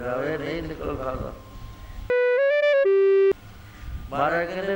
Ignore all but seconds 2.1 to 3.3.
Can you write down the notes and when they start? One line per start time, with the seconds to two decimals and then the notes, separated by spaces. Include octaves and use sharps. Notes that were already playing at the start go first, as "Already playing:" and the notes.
Already playing: B4
2.38 C#5
2.50 D5
2.62 D5
2.73 C#5
2.85 G4